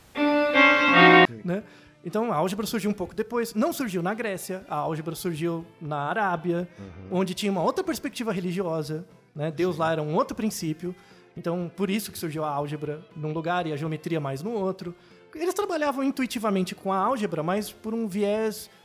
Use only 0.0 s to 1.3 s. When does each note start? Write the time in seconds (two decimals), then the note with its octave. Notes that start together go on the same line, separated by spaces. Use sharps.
0.15 D4
0.53 C#4 D4 C5
0.91 F3 D#4 F#4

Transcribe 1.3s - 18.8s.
né? Então, a álgebra surgiu um pouco depois. Não surgiu na Grécia, a álgebra surgiu na Arábia, onde tinha uma outra perspectiva religiosa, né? Deus lá era um outro princípio. Então, por isso que surgiu a álgebra num lugar e a geometria mais no outro. Eles trabalhavam intuitivamente com a álgebra, mas por um viés